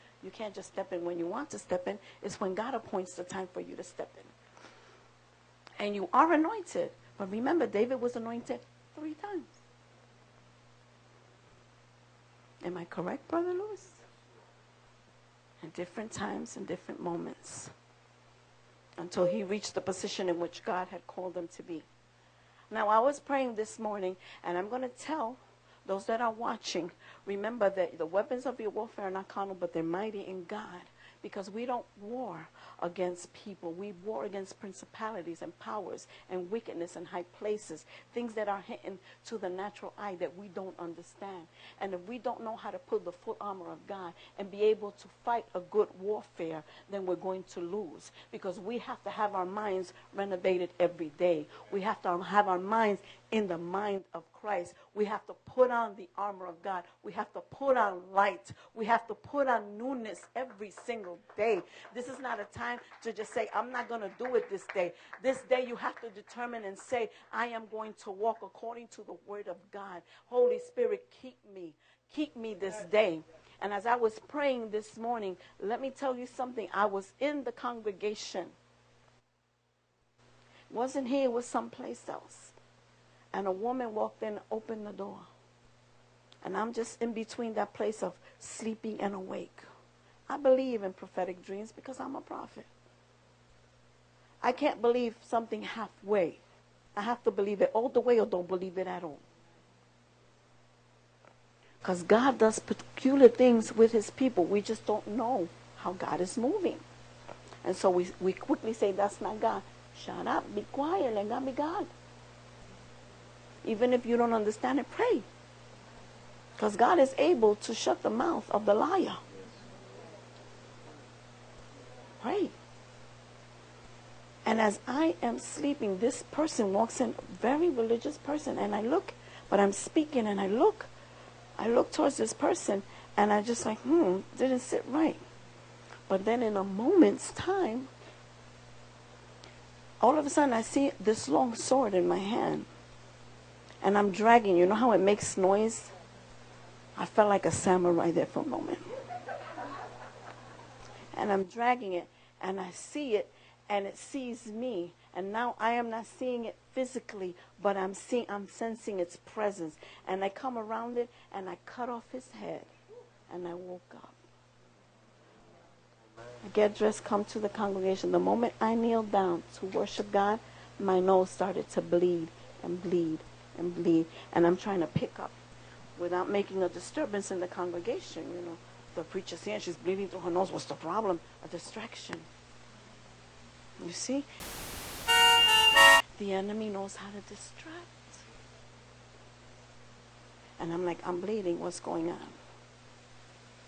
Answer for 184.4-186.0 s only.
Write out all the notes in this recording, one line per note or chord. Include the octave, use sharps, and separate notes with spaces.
A#4 F#5 F7
A4
C#4 E4 C#5 A#5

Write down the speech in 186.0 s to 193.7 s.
the enemy knows how to distract. And I'm like, I'm bleeding. What's going on?